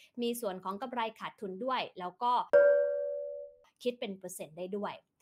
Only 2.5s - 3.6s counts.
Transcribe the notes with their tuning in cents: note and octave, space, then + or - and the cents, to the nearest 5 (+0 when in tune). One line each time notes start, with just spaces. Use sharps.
B4 +15 D5 -35